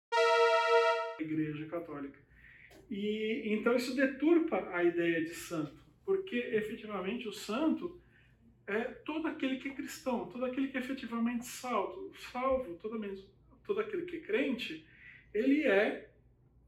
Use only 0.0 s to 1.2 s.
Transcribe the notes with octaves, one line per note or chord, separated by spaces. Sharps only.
A#4 E5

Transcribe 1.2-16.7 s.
Igreja Católica. E então isso deturpa a ideia de santo, porque efetivamente o santo é todo aquele que é cristão, todo aquele que é efetivamente salvo, salvo todo, mesmo, todo aquele que é crente, ele é,